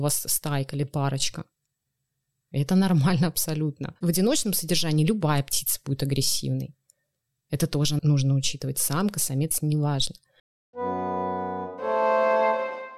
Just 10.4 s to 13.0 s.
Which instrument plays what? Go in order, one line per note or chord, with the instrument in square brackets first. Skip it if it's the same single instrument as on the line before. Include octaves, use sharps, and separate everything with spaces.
[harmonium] F#2 B3 B4
[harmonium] A3 A4 C#5 [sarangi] C5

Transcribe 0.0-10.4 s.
вас стайка или парочка. Это нормально абсолютно. В одиночном содержании любая птица будет агрессивной. Это тоже нужно учитывать. Самка, самец, неважно.